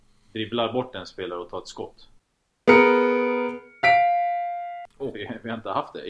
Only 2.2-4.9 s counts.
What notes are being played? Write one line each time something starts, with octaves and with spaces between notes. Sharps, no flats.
B3 G#4 A#4 C#7
F5 B6 D7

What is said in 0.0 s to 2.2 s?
dribblar bort en spelare och tar ett skott.